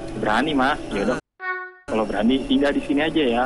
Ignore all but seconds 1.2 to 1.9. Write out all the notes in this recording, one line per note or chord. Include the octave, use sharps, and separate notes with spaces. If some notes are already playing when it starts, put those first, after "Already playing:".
F#4